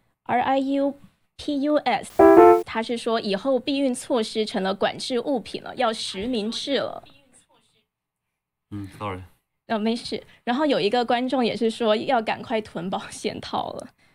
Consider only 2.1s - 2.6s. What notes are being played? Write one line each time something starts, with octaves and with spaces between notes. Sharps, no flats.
E4 G4
F4 A4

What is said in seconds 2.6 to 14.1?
他是说以后避孕措施成了管制物品了，要实名制了。嗯，sorry，呃，没事。然后有一个观众也是说要赶快囤保险套了，